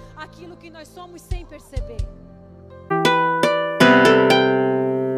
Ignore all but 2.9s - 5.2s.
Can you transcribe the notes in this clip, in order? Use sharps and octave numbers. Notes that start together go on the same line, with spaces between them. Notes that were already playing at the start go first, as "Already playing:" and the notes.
Already playing: E3 G4
B4
D5
C3 G3 B3 B4
A4
G5